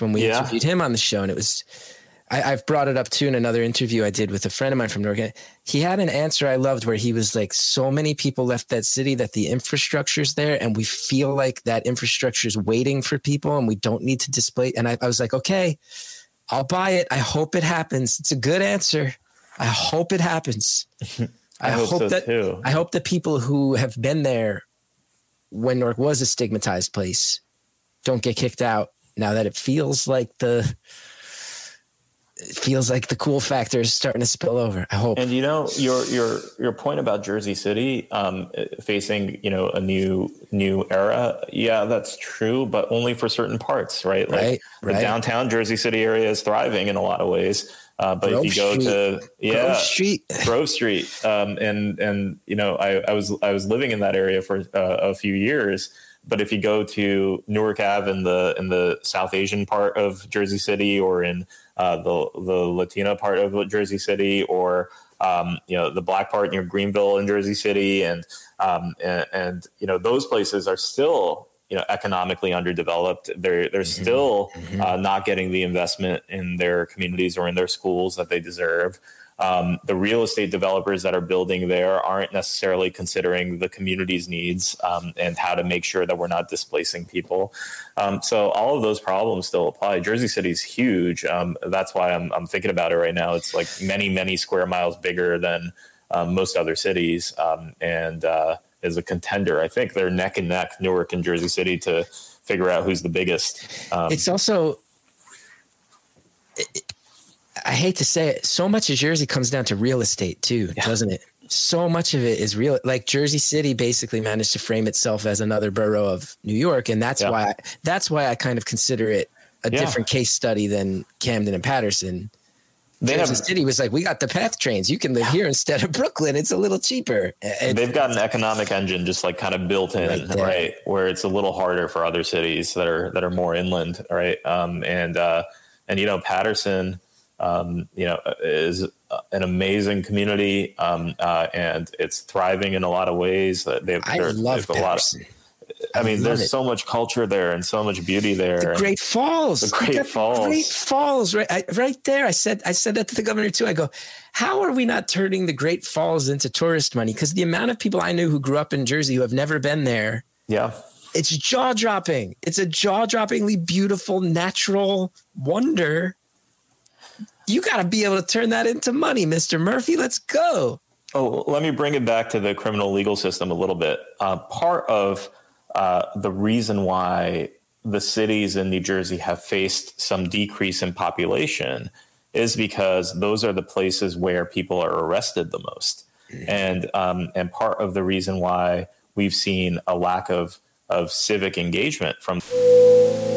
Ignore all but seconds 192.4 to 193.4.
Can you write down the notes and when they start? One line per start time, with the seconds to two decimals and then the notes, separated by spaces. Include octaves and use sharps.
192.51 A2 E3 B3 B4
193.03 C5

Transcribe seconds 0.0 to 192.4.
when we yeah. interviewed him on the show, and it was I, have brought it up too in another interview I did with a friend of mine from Newark. He had an answer I loved where he was like, so many people left that city that the infrastructure's there and we feel like that infrastructure is waiting for people and we don't need to display. And I, I was like, okay, I'll buy it. I hope it happens. It's a good answer. I hope it happens. I, I, hope, hope so that too. I hope the people who have been there when Newark was a stigmatized place don't get kicked out now that it feels like the it feels like the cool factor is starting to spill over. I hope. And you know your your your point about Jersey City um, facing you know a new new era. Yeah, that's true, but only for certain parts, right? Like right, the right. downtown Jersey City area is thriving in a lot of ways. Uh, but Grove if you go Street. to yeah Grove Street, Grove Street, um, and and you know I, I was I was living in that area for uh, a few years. But if you go to Newark Ave in the in the South Asian part of Jersey City, or in uh, the the Latino part of Jersey City, or um, you know the black part near Greenville in Jersey City, and, um, and, and you know those places are still you know economically underdeveloped. They're they're mm-hmm. still mm-hmm. Uh, not getting the investment in their communities or in their schools that they deserve um, the real estate developers that are building there aren't necessarily considering the community's needs um, and how to make sure that we're not displacing people. Um, so all of those problems still apply. Jersey City is huge. Um, that's why I'm, I'm, thinking about it right now. It's like many, many square miles bigger than um, most other cities, um, and uh, is a contender. I think they're neck and neck, Newark and Jersey City, to figure out who's the biggest. it's also. I hate to say it, so much of Jersey comes down to real estate too, yeah. doesn't it? So much of it is real. Like Jersey City basically managed to frame itself as another borough of New York, and that's yeah. why I, that's why I kind of consider it a yeah. different case study than Camden and Paterson. They Jersey have, City was like, we got the PATH trains. You can live here instead of Brooklyn. It's a little cheaper. They've got an economic engine just like kind of built in, right, right, Where it's a little harder for other cities that are that are more inland, right? Um, and uh, and you know Paterson um, you know, is an amazing community, um, uh, and it's thriving in a lot of ways. They've, I love a lot. Of, I, I mean, there's it. so much culture there and so much beauty there. The Great Falls, the Great Falls, Great Falls, right, I, right there. I said, I said that to the governor too. I go, how are we not turning the Great Falls into tourist money? Because the amount of people I knew who grew up in Jersey who have never been there, yeah, it's jaw dropping. It's a jaw droppingly beautiful natural wonder you got to be able to turn that into money, Mr. Murphy. Let's go. Oh, let me bring it back to the criminal legal system a little bit. Uh, part of uh, the reason why the cities in New Jersey have faced some decrease in population is because those are the places where people are arrested the most, mm-hmm. and um, and part of the reason why we've seen a lack of of civic engagement from